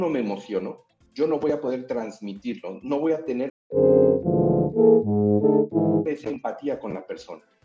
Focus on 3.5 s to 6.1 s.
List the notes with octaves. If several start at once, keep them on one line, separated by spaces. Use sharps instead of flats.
F#2 D3 C4 G#4 A#4 C5
D2 A#2 D3 E3 F3 G#3
E3 A#3 G#4 A4
G#2
D3 A3 D#4 G#4 A4
G#2 D#3 E3 E4 G#4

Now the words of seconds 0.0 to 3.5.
no me emociono, yo no voy a poder transmitirlo, no voy a tener